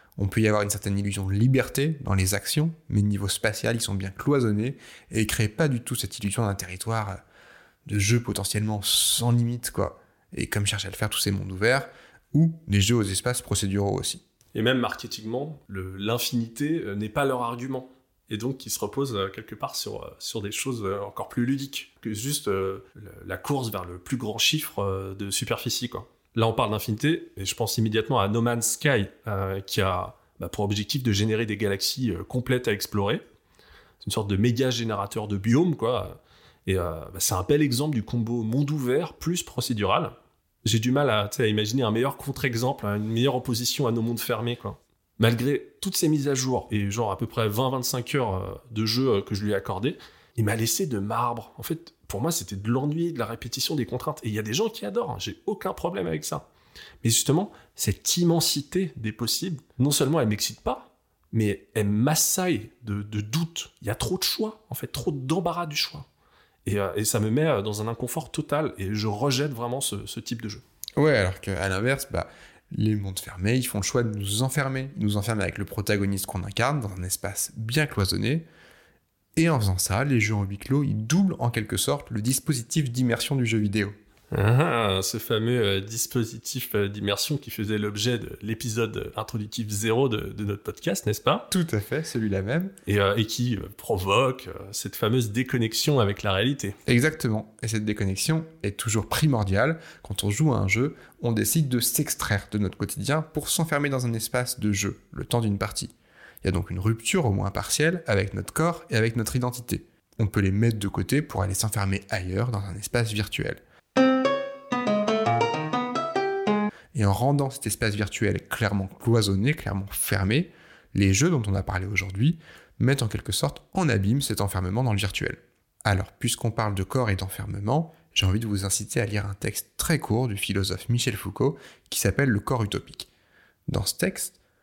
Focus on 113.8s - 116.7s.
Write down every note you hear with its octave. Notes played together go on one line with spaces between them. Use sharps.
C4
C#5
B3
G#3
A3
A#2
A#4
D#3
B3
E5
G4
G#3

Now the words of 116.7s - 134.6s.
Et en rendant cet espace virtuel clairement cloisonné, clairement fermé, les jeux dont on a parlé aujourd'hui mettent en quelque sorte en abîme cet enfermement dans le virtuel. Alors, puisqu'on parle de corps et d'enfermement, j'ai envie de vous inciter à lire un texte très court du philosophe Michel Foucault qui s'appelle Le corps utopique. Dans ce texte,